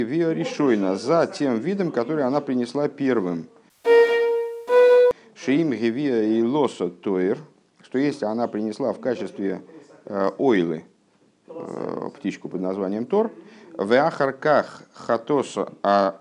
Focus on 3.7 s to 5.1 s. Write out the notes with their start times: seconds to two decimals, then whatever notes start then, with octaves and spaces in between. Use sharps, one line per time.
3.86 A#4
4.69 B4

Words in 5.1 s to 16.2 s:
Шиим гевия и лосо тоир, что если она принесла в качестве э, ойлы птичку под названием Тор, в ахарках хатосо, а